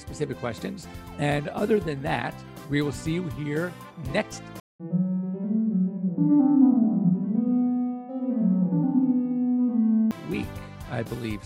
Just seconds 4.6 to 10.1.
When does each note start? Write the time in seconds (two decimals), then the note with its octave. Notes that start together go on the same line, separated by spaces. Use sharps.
4.80 E3
4.91 F#3
5.23 F#3
5.33 G3
5.43 A3
5.70 F#3
5.86 G3
5.97 F#3
6.07 E3
6.18 D4
6.29 D4
6.39 C4
6.61 B3
6.71 A3
6.82 G3
6.93 E3
7.02 F#3
7.13 G3
7.24 A3
7.35 B3
8.09 C4
8.20 B3
8.30 A3
8.41 F#3
8.51 F#3
8.62 E3
8.72 D4
8.83 C4
8.94 B3
9.58 B3
9.68 A3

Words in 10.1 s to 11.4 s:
week. I believe.